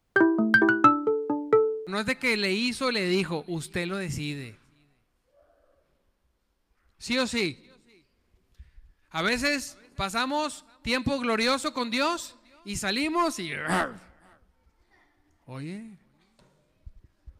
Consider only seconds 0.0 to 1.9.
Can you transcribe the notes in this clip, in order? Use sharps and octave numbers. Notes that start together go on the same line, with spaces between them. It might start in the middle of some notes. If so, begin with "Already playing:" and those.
E4 G4 G6
A3
G6
E4 G4
F#6
D4 E6
A4
D4
A4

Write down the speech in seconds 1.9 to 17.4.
No es de que le hizo o le dijo, usted lo decide. ¿Sí o sí? A veces pasamos tiempo glorioso con Dios y salimos y... Oye,